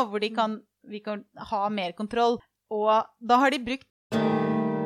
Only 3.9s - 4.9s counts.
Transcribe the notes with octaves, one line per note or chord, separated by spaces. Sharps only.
A#2 D#3 G3 A3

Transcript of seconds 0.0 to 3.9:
hvor de kan, vi kan ha mer kontroll. Og da har de brukt